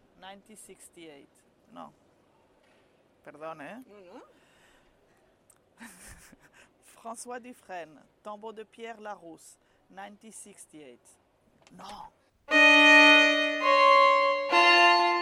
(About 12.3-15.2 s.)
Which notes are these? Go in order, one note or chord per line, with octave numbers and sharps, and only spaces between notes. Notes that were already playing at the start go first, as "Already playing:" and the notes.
D4 D#5
C#5 C6
F4 A5